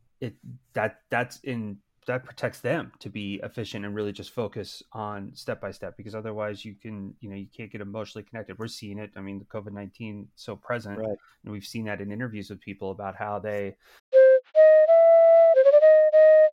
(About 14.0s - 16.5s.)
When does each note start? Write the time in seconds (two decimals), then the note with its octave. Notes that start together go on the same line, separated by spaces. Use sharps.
14.13 C5
14.56 D#5
14.87 E5
15.55 C5
15.65 C#5
15.72 D5
15.81 D#5
16.12 D#5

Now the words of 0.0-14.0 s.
it that that's in that protects them to be efficient and really just focus on step by step because otherwise you can you know you can't get emotionally connected. We're seeing it. I mean the covid-19 so present right. and we've seen that in interviews with people about how they